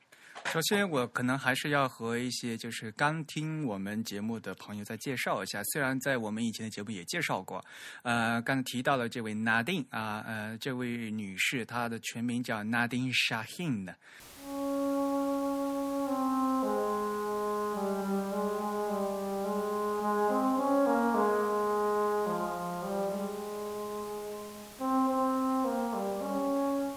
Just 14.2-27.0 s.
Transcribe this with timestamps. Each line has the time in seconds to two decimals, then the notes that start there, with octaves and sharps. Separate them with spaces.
14.37 C#4
16.07 C4
16.63 G#3
17.75 G3
18.03 G3
18.32 G#3
18.60 G#3
18.89 G3
19.44 G#3
20.01 G#3
20.29 C4
20.58 C#4
20.86 A#3
21.14 G#3
22.27 F3
22.83 G3
23.11 G#3
24.80 C4
25.08 C4
25.64 A#3
25.94 G3
26.22 C#4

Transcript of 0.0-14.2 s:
首先，我可能还是要和一些就是刚听我们节目的朋友再介绍一下。虽然在我们以前的节目也介绍过，呃，刚才提到了这位 Nadine 啊，呃，这位女士，她的全名叫 Nadine Shahin